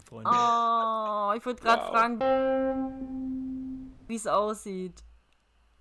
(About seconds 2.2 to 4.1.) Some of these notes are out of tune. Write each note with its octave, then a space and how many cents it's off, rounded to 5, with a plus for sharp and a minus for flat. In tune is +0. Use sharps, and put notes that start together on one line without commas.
C4 +20
C4 -5